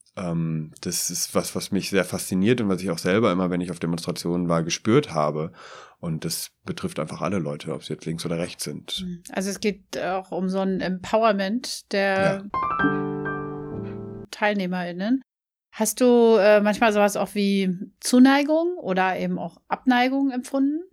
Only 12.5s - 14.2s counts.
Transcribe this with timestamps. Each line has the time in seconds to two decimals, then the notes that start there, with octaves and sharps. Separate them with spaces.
12.54 C6
12.63 D6
12.71 E6
12.79 D3 G3 D6 G6
13.25 D6 G6
13.71 A2 G3